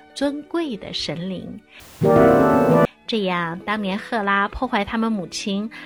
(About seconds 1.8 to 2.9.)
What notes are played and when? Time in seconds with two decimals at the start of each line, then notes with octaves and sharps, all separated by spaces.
2.01 D#3 F#3 A#3 G4 A#4 D5
2.16 C4 E4 F4 E5 F#5
2.37 C#4 A4
2.53 B3
2.69 E3 A3 C#4 B4 D5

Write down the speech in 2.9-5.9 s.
这样，当年赫拉破坏他们母亲